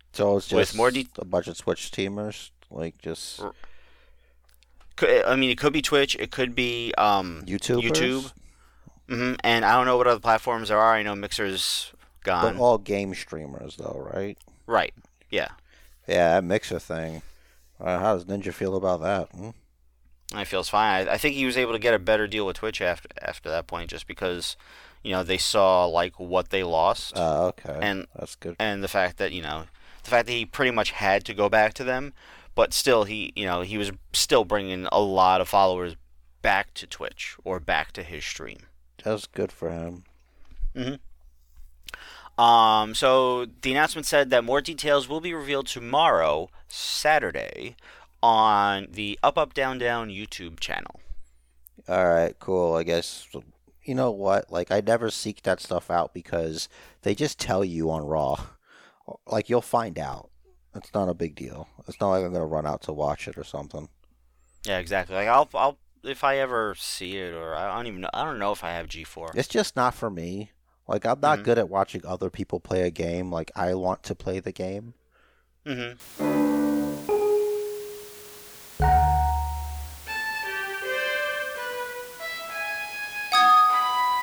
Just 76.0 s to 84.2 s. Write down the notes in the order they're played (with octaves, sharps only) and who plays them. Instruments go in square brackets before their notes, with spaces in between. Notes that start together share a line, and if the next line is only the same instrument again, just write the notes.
[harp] D2 B4 [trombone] D4
[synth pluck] G#4
D2 F#5 A#5
[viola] A5
G4
C5 D5
B4
[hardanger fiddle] E5
G#5
[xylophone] F#5 D#6 G#6
[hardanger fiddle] B5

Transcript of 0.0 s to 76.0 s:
So it's With just more de- a bunch of Twitch teamers, like just I mean, it could be Twitch, it could be um, YouTubers. YouTube, hmm and I don't know what other platforms there are. I know Mixer's but gone. all game streamers, though, right? right. Yeah. Yeah, that mixer thing. Uh, how does Ninja feel about that? Hmm? I feels fine. I, I think he was able to get a better deal with Twitch after after that point, just because you know they saw like what they lost, Uh, okay, And- that's good. and the fact that you know the fact that he pretty much had to go back to them, but still he you know he was still bringing a lot of followers back to Twitch or back to his stream. That's good for him. Um, so the announcement said that more details will be revealed tomorrow, Saturday, on the Up Up Down Down YouTube channel. All right, cool. I guess you know what? Like, I never seek that stuff out because they just tell you on Raw. Like, you'll find out. It's not a big deal. It's not like I'm gonna run out to watch it or something. Yeah, exactly. Like I'll, I'll if I ever see it, or I don't even know. I don't know if I have G4. It's just not for me. Like, I'm not Mhm. good at watching other people play a game. Like, I want to play the game. hmm